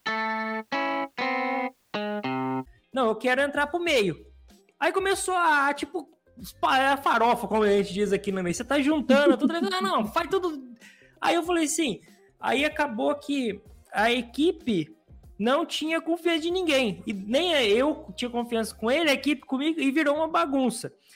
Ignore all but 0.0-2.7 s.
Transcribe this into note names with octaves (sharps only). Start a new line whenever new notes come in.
A3 A4
C#4 E4
B3 C4
G#3
C3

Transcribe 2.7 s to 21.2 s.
não, eu quero entrar pro meio. Aí começou a, tipo, espalhar farofa, como a gente diz aqui no meio. Você tá juntando, tudo. não, não, faz tudo. Aí eu falei assim: aí acabou que a equipe não tinha confiança de ninguém. E nem eu tinha confiança com ele, a equipe comigo, e virou uma bagunça.